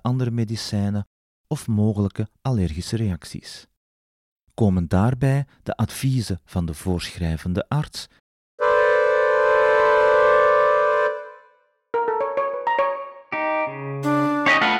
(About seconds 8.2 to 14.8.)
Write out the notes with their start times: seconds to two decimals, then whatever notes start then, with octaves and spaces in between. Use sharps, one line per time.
8.61 A4 B4 C5 D5
11.94 A#4
12.08 A4
12.21 C#5
12.37 C#5
12.53 B4
12.67 A#5
12.79 C#5
13.32 D#4 G4
13.67 C#3
14.03 D4
14.46 C#4 D#4 G4 C#5 D#5
14.61 A3 F4 B4 F#5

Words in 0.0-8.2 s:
andere medicijnen of mogelijke allergische reacties. Komen daarbij de adviezen van de voorschrijvende arts